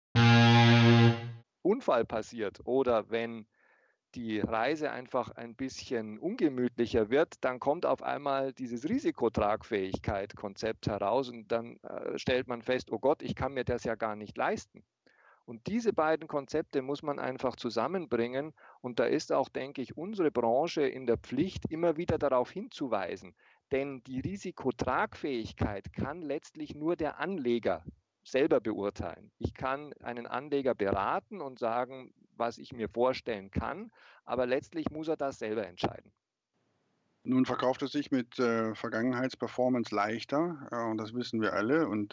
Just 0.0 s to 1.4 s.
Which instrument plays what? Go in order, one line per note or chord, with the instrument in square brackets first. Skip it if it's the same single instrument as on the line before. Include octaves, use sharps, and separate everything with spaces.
[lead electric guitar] A#2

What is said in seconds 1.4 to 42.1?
Unfall passiert oder wenn die Reise einfach ein bisschen ungemütlicher wird, dann kommt auf einmal dieses Risikotragfähigkeit-Konzept heraus und dann äh, stellt man fest, oh Gott, ich kann mir das ja gar nicht leisten. Und diese beiden Konzepte muss man einfach zusammenbringen. Und da ist auch, denke ich, unsere Branche in der Pflicht, immer wieder darauf hinzuweisen. Denn die Risikotragfähigkeit kann letztlich nur der Anleger selber beurteilen. Ich kann einen Anleger beraten und sagen, was ich mir vorstellen kann, aber letztlich muss er das selber entscheiden. Nun verkauft es sich mit äh, Vergangenheitsperformance leichter, äh, und das wissen wir alle, und